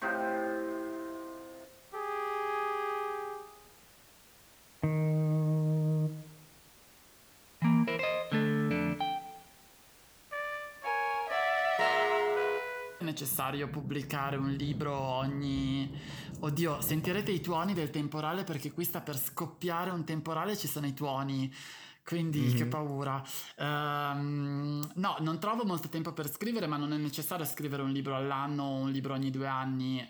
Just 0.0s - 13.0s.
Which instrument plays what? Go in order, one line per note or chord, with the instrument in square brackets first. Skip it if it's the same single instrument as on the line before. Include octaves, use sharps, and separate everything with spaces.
[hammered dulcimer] A2 C3 D#4 F4
[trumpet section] G4 G#4
[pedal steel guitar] D#3
[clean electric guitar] E3 A#3
E4 A#4 C5
C5 D#5
D3 A3 A4
F2 D3 A3 D4
G5
[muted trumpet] D5
[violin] A#4 G#5 [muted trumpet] C#5
[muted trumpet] D5 [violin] E5 F#5
[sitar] A#2 G#3 [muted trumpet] A#5
[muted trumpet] B4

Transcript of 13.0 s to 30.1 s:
necessario pubblicare un libro ogni. Oddio, sentirete i tuoni del temporale perché qui sta per scoppiare un temporale, ci sono i tuoni quindi mm-hmm. che paura. Um, no, non trovo molto tempo per scrivere, ma non è necessario scrivere un libro all'anno o un libro ogni due anni.